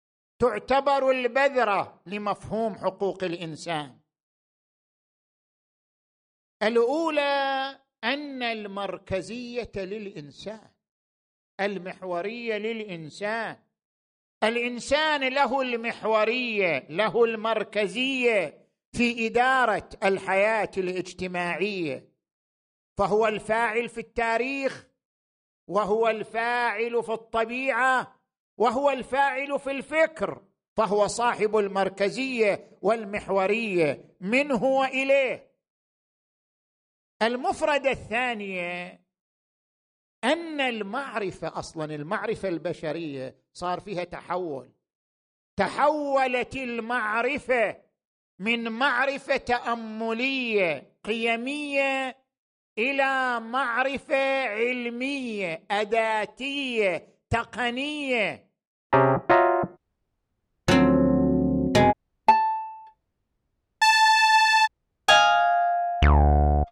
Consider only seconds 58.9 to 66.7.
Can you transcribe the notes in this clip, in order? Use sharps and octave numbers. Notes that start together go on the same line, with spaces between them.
C3 C#4 G4 G#4 A5 A#5
F4 F#4 C#5 D#5 E5 A#5
D2 F3 F#3 C4
F1 B2 G#3
A5
A5
D#5 F5 G#5
D2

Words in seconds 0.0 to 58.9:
تعتبر البذرة لمفهوم حقوق الإنسان. الأولى أن المركزية للإنسان المحورية للإنسان. الإنسان له المحورية له المركزية في إدارة الحياة الاجتماعية. فهو الفاعل في التاريخ وهو الفاعل في الطبيعة وهو الفاعل في الفكر. فهو صاحب المركزية والمحورية منه واليه المفرده الثانية أن المعرفة أصلا المعرفة البشرية صار فيها تحول. تحولت المعرفة من معرفة تأملية قيمية إلى معرفة علمية أداتية تقنية.